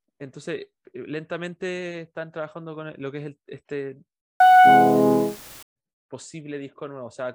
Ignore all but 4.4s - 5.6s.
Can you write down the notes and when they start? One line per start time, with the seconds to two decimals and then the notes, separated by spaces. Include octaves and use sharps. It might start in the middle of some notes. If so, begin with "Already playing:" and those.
Already playing: F#5
4.66 C3 E3 G#3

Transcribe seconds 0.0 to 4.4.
entonces, lentamente están trabajando con lo que es este